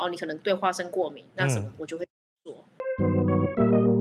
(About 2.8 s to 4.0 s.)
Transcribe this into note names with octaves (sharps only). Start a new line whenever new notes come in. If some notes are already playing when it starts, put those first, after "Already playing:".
Already playing: C5
G2 D#3 F#3 B3
C#5
A#2 G3 A#3 E5
D#5